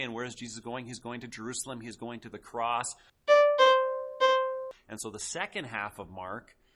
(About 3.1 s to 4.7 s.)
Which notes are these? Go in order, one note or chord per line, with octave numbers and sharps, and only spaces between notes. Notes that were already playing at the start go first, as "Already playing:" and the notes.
D5
C5
C5